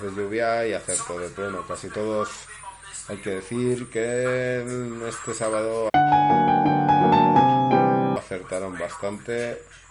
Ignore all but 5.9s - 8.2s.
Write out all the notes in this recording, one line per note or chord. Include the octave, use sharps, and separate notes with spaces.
D3 F#5
G#5
F#3 A#3 G#5
G5
D3 G5
G#5
F#3 A#3
A5
C3 G#5
E3 G3 C4 G5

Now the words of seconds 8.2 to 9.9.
acertaron bastante